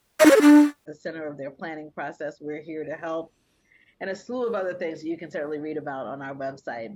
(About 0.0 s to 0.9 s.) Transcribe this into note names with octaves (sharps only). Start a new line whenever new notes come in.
D#5
D#4
C#5
A4
D4